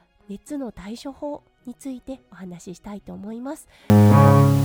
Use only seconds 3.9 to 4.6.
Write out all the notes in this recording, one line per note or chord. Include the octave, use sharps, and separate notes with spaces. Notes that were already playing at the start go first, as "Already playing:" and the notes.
Already playing: G#2
C#3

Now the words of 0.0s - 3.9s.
熱の対処法についてお話ししたいと思います。